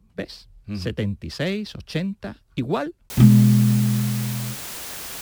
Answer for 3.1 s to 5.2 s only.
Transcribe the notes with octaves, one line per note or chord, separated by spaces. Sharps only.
B2 G#3